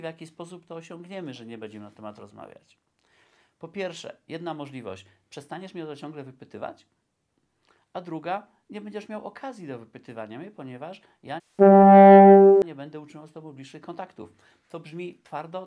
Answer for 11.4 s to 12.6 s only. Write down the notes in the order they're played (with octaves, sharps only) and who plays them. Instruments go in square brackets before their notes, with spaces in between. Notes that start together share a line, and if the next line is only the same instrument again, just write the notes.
[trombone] G3